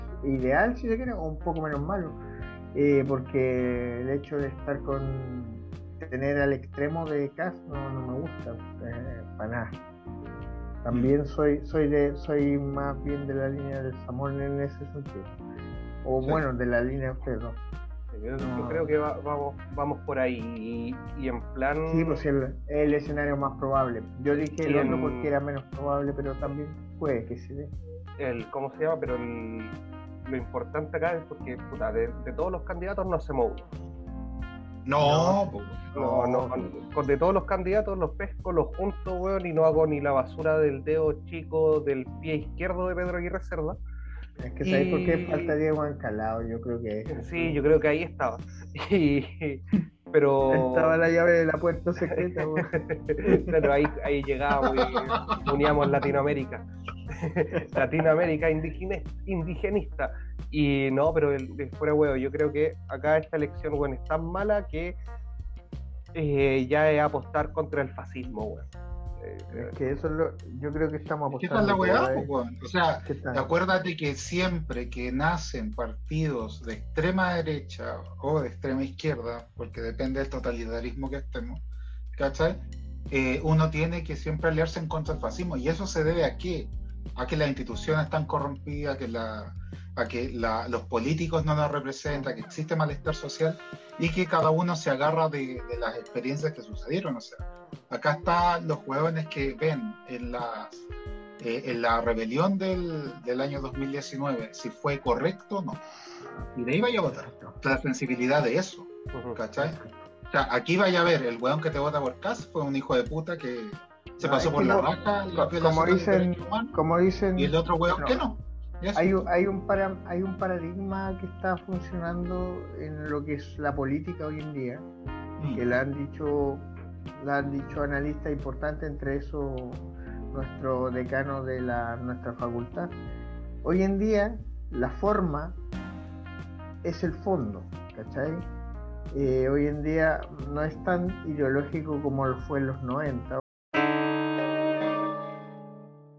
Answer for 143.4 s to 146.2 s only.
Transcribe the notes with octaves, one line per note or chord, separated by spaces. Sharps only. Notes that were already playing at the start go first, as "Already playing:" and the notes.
D3 D#4 E4
G4 C#5 D#5
G#3 D5